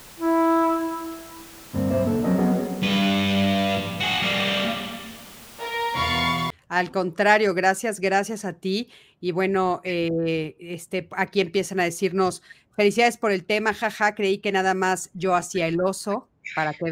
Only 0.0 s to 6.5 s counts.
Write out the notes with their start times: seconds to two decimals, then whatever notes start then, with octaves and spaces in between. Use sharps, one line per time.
0.20 E4
1.73 D2 G2 A#3 C4
1.91 B1 A#3 C5 E5
2.07 D3 A4
2.24 F#3 C4 C#4 A#4 D#5
2.38 F#3 B3 C#4 G#4
2.82 G2 B4
4.00 F#4 G#4
4.22 G3 A#3
5.60 A#4
5.96 E2 B2 F5 B5 C#6 A6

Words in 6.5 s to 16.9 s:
al contrario, gracias, gracias a ti. Y bueno, eh, este, aquí empiezan a decirnos, felicidades por el tema, jaja, creí que nada más yo hacía el oso, para que